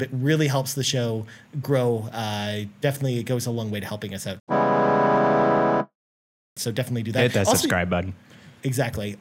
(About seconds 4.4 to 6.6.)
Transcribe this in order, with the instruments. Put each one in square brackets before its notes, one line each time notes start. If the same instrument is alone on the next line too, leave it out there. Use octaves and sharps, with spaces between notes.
[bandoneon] C#3 E3 G3 G#3 B3 E4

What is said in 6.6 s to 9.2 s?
So definitely do that. Hit that also, subscribe button. Exactly.